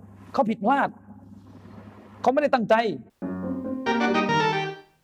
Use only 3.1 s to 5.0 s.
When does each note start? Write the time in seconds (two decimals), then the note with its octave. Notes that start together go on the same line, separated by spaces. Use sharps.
3.22 F#2
3.43 C4
3.64 C4
3.86 A#3 G4 A#4
4.00 D4 F#4
4.07 G3
4.14 D#4 G4
4.29 D#3 A#4
4.40 A4
4.52 G4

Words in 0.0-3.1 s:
เขาผิดพลาดเขาไม่ได้ตั้งใจ